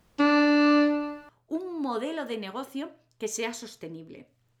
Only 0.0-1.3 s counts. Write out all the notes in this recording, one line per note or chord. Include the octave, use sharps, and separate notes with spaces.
D4